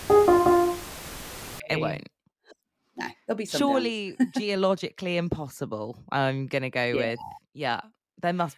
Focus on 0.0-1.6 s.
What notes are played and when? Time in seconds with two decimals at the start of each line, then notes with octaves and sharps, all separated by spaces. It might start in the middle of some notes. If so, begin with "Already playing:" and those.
0.10 G#4
0.28 F4
0.46 F4